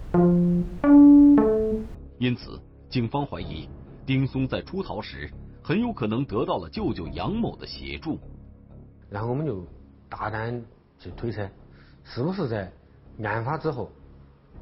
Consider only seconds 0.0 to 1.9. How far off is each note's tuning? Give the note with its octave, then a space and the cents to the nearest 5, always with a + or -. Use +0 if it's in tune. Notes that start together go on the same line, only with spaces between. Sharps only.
F3 +5
D4 -35
A3 -15